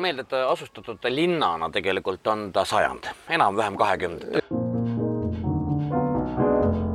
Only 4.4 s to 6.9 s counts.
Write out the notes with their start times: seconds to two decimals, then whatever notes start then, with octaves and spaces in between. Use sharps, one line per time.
4.51 A#2 F3
4.73 A#2
4.97 G#3 D#4 A#4
5.20 F1
5.44 D#2 D3 F#3
5.67 D3
5.90 F#3 B3 F4 B4
6.14 B1
6.37 B2 G#3 D4
6.61 F1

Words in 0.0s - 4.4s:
meelde, et asustatud linnana tegelikult on ta sajand, enam-vähem kahekümnendatel.